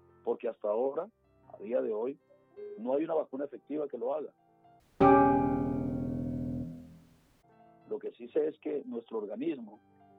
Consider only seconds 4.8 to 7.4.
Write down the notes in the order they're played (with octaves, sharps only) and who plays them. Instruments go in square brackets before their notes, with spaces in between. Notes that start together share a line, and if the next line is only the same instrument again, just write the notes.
[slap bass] E1 C#3 [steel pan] C#4 G4